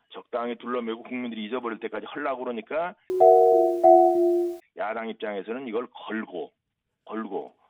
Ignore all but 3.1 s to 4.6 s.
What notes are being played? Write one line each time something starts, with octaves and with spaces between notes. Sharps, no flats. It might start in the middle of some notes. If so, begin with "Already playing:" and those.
Already playing: F#4
A#4 E5 F#5
F4
F4 E5 F#5
F4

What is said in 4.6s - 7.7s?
야당 입장에서는 이걸 걸고 걸고